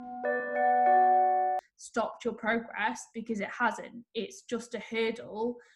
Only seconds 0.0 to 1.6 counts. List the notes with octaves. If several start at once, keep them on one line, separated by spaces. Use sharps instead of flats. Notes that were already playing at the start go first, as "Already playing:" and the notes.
Already playing: B3
B4 D5
B3
D5 F#5
F#4 D5 F#5